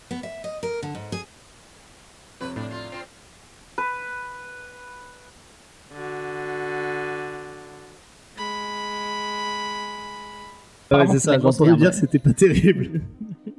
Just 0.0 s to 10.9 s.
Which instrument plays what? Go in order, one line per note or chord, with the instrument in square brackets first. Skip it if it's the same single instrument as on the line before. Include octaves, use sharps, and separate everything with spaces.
[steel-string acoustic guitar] B3
E5
D#5
A#4
D3
G#2
G#4
[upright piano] F2 C3 C#5 [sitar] B4
[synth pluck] A2 [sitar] D4
[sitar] F4
C4 F4
[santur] B4
[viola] D3 F#4
[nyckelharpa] G#3 B5